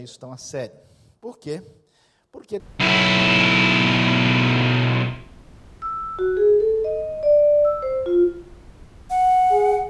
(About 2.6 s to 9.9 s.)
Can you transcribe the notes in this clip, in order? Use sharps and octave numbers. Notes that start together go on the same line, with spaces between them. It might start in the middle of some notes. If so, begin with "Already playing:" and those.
B1 E4
E6
F#4
G#4
A4
D#5
D5
E6
C5
F4
F#5
G#4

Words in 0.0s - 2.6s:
isso tão a sério. Por quê? Porque